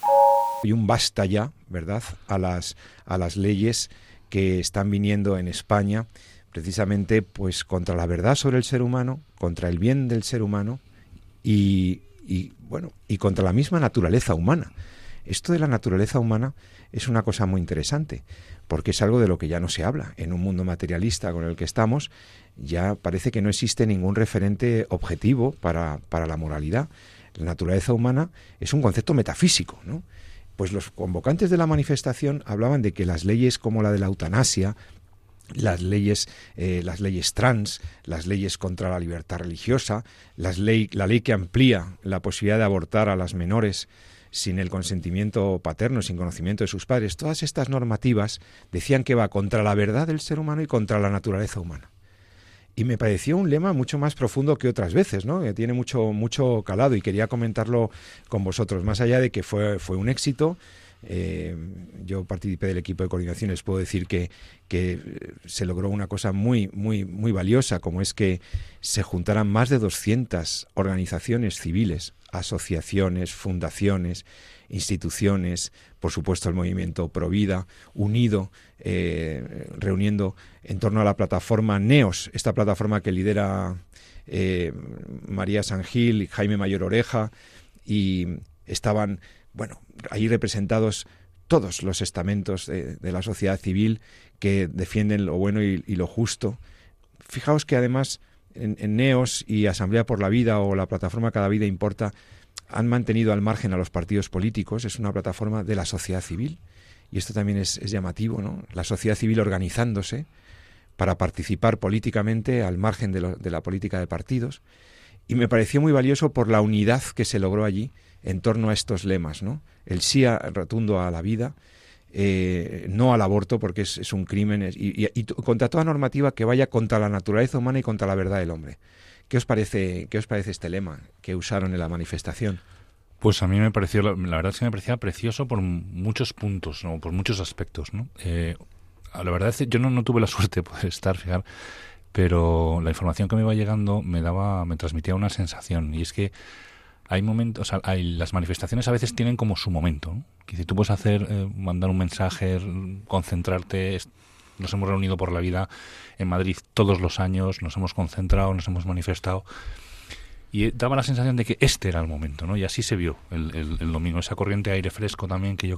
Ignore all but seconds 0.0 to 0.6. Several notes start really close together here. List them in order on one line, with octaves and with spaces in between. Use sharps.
G#5 A#5 C#5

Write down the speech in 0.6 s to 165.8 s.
y un basta ya, ¿verdad?, a las, a las leyes que están viniendo en España precisamente pues contra la verdad sobre el ser humano, contra el bien del ser humano y, bueno, y contra la misma naturaleza humana. Esto de la naturaleza humana es una cosa muy interesante, porque es algo de lo que ya no se habla. En un mundo materialista con el que estamos, ya parece que no existe ningún referente objetivo para, para la moralidad. La naturaleza humana es un concepto metafísico, ¿no? Pues los convocantes de la manifestación hablaban de que las leyes como la de la eutanasia, las leyes, eh, las leyes trans, las leyes contra la libertad religiosa, las ley, la ley que amplía la posibilidad de abortar a las menores sin el consentimiento paterno, sin conocimiento de sus padres, todas estas normativas decían que va contra la verdad del ser humano y contra la naturaleza humana. Y me pareció un lema mucho más profundo que otras veces, ¿no? Que tiene mucho, mucho calado y quería comentarlo con vosotros. Más allá de que fue, fue un éxito, eh, yo participé del equipo de coordinación, les puedo decir que, que, se logró una cosa muy, muy, muy valiosa, como es que se juntaran más de 200 organizaciones civiles, asociaciones, fundaciones, instituciones, por supuesto el movimiento Provida, unido, eh, reuniendo en torno a la plataforma NEOS, esta plataforma que lidera eh, María Sangil y Jaime Mayor Oreja, y estaban bueno, ahí representados todos los estamentos de, la sociedad civil que defienden lo bueno y, lo justo. Fijaos que además en, NEOS y Asamblea por la Vida o la plataforma Cada Vida Importa han mantenido al margen a los partidos políticos, es una plataforma de la sociedad civil y esto también es, llamativo, ¿no? La sociedad civil organizándose para participar políticamente al margen de, de la política de partidos y me pareció muy valioso por la unidad que se logró allí en torno a estos lemas, ¿no? El sí rotundo a la vida, eh, no al aborto porque es, un crimen y, contra toda normativa que vaya contra la naturaleza humana y contra la verdad del hombre. ¿Qué os parece, qué os parece este lema que usaron en la manifestación? Pues a mí me pareció, la, verdad es que me parecía precioso por muchos puntos, ¿no? por muchos aspectos. ¿no? Eh, la verdad es que yo no, tuve la suerte de poder estar, fijar, pero la información que me iba llegando me daba, me transmitía una sensación y es que hay momentos, hay, las manifestaciones a veces tienen como su momento. Que si tú puedes hacer, eh, mandar un mensaje, concentrarte, nos hemos reunido por la vida en Madrid todos los años, nos hemos concentrado, nos hemos manifestado. Y eh, daba la sensación de que este era el momento, ¿no? Y así se vio el, el, domingo. Esa corriente de aire fresco también, que yo